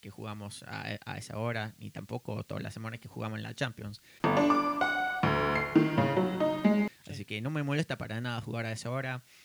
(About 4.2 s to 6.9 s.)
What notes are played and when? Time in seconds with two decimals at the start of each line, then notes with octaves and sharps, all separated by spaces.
4.24 G1
4.37 D4
4.50 D6
4.81 F#5
5.23 D2
5.56 C7
5.75 D#3
5.98 C#3
6.16 F#3
6.40 D#4
6.64 G#3